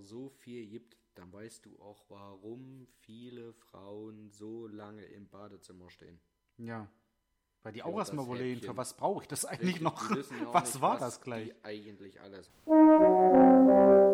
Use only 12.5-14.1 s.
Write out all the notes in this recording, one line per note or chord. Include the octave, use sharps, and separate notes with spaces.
D#4
F#3
C4
G3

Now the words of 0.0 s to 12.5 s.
so viel gibt, dann weißt du auch, warum viele Frauen so lange im Badezimmer stehen. Ja. Weil die auch erstmal überlegen, für was brauche ich das eigentlich Richtig, noch? ja auch Was nicht, war was das gleich? Die eigentlich alles